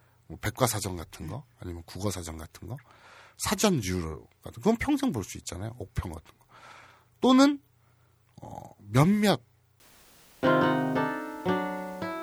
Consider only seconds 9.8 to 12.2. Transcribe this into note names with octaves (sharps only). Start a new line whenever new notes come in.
C3 D#3 E4 F4
D#4 F#5
D4 D#4 A4
F#3 D4
E4